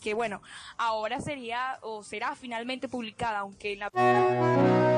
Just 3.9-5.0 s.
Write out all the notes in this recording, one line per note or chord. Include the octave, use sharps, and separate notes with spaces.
B2 F#4
G#4
F#4
B2
E4
F#3 C#4
D#4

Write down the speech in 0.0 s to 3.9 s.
que bueno, ahora sería o será finalmente publicada, aunque en la